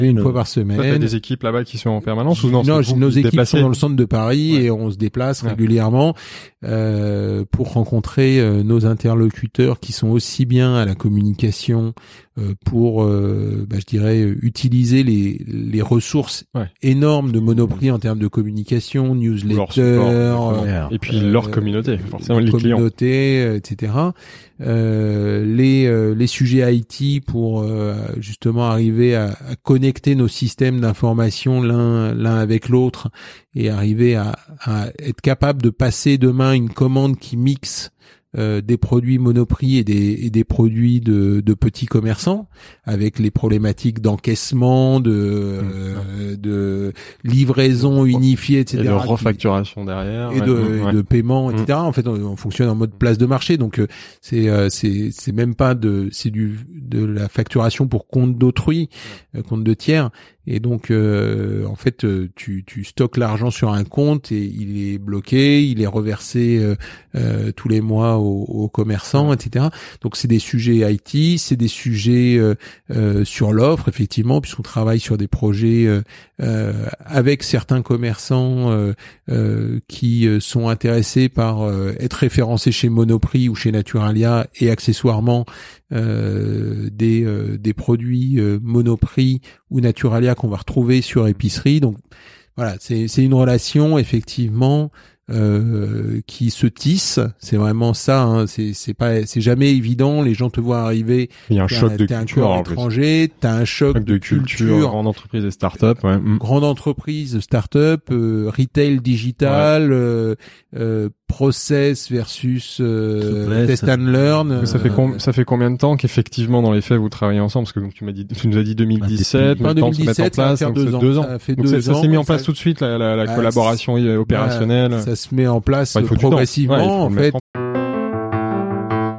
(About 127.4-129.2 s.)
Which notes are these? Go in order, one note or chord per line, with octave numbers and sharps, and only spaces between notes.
B2
C4
A3
A2
A2
G3
A2
A2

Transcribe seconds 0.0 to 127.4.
vais une fois par Toi, t'as semaine. des équipes là-bas qui sont en permanence ou non non, nos équipes sont dans le centre de Paris Ouais. et on se déplace Ouais. régulièrement euh, pour rencontrer euh, nos interlocuteurs qui sont aussi bien à la communication euh, pour, euh, bah, je dirais, euh, utiliser les, les ressources Ouais. énormes de Monoprix en termes de communication, Leur newsletter, support, euh. Et puis Euh, leur communauté, forcément les clients. communauté, euh, etc. Euh, les euh, les sujets IT pour euh, justement arriver à, à connecter nos systèmes d'information l'un l'un avec l'autre et arriver à, à être capable de passer demain une commande qui mixe euh, des produits Monoprix et des, et des produits de, de petits commerçants, avec les problématiques d'encaissement, de, euh, de livraison unifiée, etc. Et de refacturation derrière. et ouais, de, ouais. et de paiement, Mm. etc. En fait, on, on fonctionne en mode place de marché, donc euh, c'est euh, c'est c'est même pas de c'est du de la facturation pour compte d'autrui, euh, compte de tiers. Et donc, euh, en fait, euh, tu, tu stockes l'argent sur un compte et il est bloqué, il est reversé euh, euh, tous les mois aux, aux commerçants, etc. Donc, c'est des sujets IT, c'est des sujets euh, euh, sur l'offre, effectivement, puisqu'on travaille sur des projets euh, avec certains commerçants euh, euh, qui euh, sont intéressés par euh, être référencés chez Monoprix ou chez Naturalia et accessoirement des, des produits Monoprix ou Naturalia qu'on va retrouver sur épicerie. Donc voilà, c'est une relation effectivement euh, qui se tissent. C'est vraiment ça. Hein. C'est c'est pas c'est jamais évident. Les gens te voient arriver. Il y a un choc de un culture étranger. T'as un choc, Choc de culture, grande entreprise et start-up. Ouais. Mm. grande entreprise, start-up, euh, retail digital, euh, euh, process versus euh, test and learn. Ça fait, euh, ça fait combien de temps qu'effectivement dans les faits vous travaillez ensemble? Parce que donc tu m'as dit, tu nous as dit 2017, Fin mais le temps de se mettre en 2017, ça place, donc deux ans. deux ans. Ça fait Donc deux ça, ça s'est mis en ça- place tout de suite la, la, la Ah, collaboration opérationnelle. Ça se met en place il faut progressivement Ouais, il faut en fait mettre en